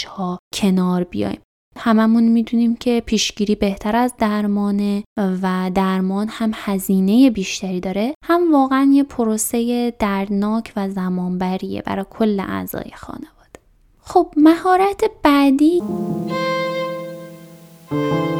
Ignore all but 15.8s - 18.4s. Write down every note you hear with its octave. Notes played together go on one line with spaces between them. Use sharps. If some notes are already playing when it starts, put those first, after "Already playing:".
Already playing: G#3 A3
F3
E3
C5
D3 C5
E3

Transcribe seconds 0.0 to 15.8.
ها کنار بیایم. هممون می‌دونیم که پیشگیری بهتر از درمانه و درمان هم هزینه بیشتری داره هم واقعا یه پروسه دردناک و زمانبریه برای کل اعضای خانواده. خب مهارت بعدی